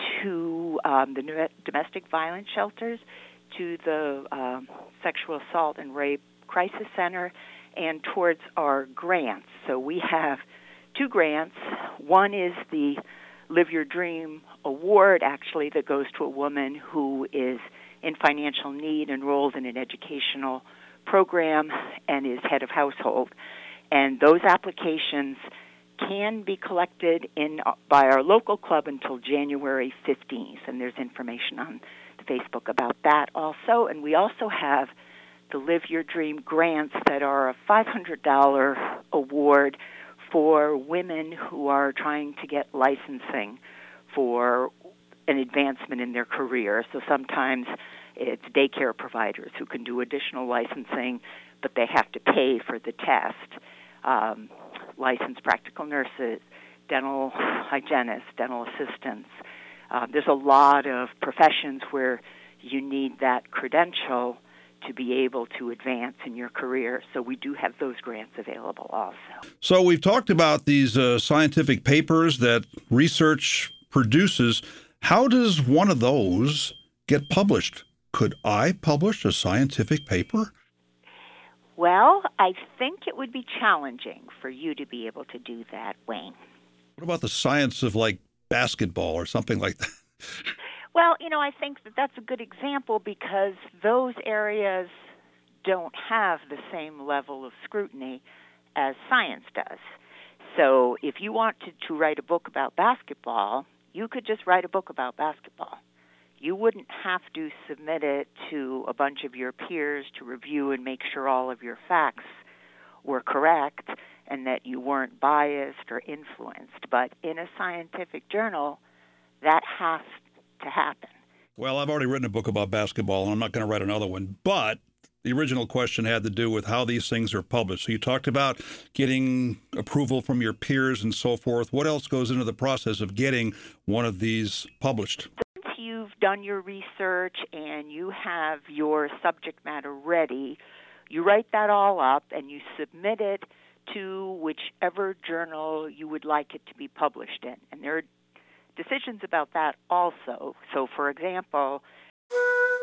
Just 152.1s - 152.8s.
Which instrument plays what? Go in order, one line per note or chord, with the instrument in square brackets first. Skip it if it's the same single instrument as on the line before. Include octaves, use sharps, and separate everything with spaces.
[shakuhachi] B4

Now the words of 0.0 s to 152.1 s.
to um, the domestic violence shelters, to the um, sexual assault and rape Crisis Center and towards our grants. So we have two grants. One is the Live Your Dream Award, actually, that goes to a woman who is in financial need, enrolled in an educational program, and is head of household. And those applications can be collected in by our local club until January 15th, and there's information on the Facebook about that also. And we also have the Live Your Dream grants that are a $500 award for women who are trying to get licensing for an advancement in their career. So sometimes it's daycare providers who can do additional licensing, but they have to pay for the test. Um, licensed practical nurses, dental hygienists, dental assistants. Uh, there's a lot of professions where you need that credential to be able to advance in your career. So we do have those grants available also. So we've talked about these uh, scientific papers that research produces. How does one of those get published? Could I publish a scientific paper? Well, I think it would be challenging for you to be able to do that, Wayne. What about the science of like basketball or something like that? Well, you know, I think that that's a good example because those areas don't have the same level of scrutiny as science does. So, if you wanted to write a book about basketball, you could just write a book about basketball. You wouldn't have to submit it to a bunch of your peers to review and make sure all of your facts were correct and that you weren't biased or influenced. But in a scientific journal, that has to happen. Well, I've already written a book about basketball, and I'm not going to write another one. But the original question had to do with how these things are published. So you talked about getting approval from your peers and so forth. What else goes into the process of getting one of these published? Once you've done your research and you have your subject matter ready, you write that all up and you submit it to whichever journal you would like it to be published in. And there are decisions about that also. So, for example,